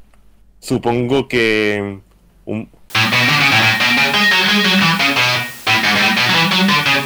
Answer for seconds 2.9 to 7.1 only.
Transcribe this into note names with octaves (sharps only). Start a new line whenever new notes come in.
A2
B2
D3
C#3
A2
A2
B2
C#3
G#3
F#3
G#3
F#3
E3
C#3
B2
A2
G#2
G#2
A2
B2
F#3
E3
F#3
D3
C#3